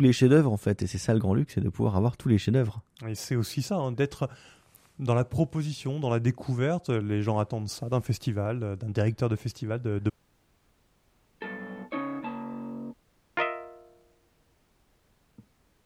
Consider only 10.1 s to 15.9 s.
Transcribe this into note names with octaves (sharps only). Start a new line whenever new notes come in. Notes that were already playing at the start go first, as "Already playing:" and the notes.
B1 G2 A4
C#3 C#4 D#4 C#5
C#3 A#3 A5
F4 A#4 D#5 E5